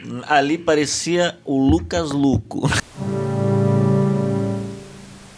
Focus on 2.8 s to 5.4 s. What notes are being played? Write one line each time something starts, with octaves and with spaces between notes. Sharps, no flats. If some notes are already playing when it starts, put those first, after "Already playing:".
A2 C#3 G3